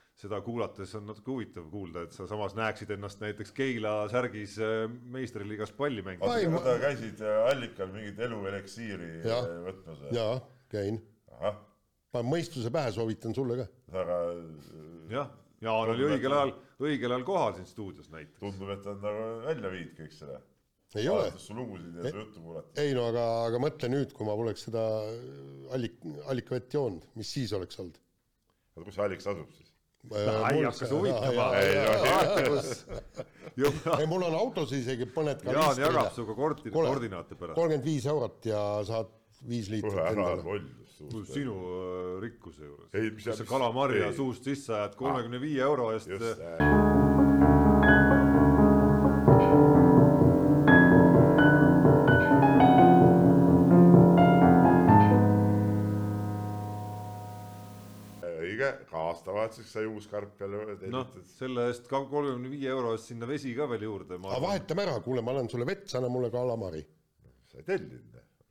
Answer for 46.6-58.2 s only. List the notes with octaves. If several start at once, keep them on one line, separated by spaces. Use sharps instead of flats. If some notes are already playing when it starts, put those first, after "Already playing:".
Already playing: D2 G#6
G#3
C#3
C#4
D2
G#3
G#6
C#3 F#6
C#4
D2
G#3
C#3
C#4
F1
D3
F2
F1
F1
D3
F2 G#6
F1
F1
D3 F#6
F2
F1
F1 F#6
A5
C#3
G#5
F2
F#5
F3 F#5
F1
C#3
F2
F3
F1
C#3 F5
F2 F#5
F3 G#5
G#2 A5
B3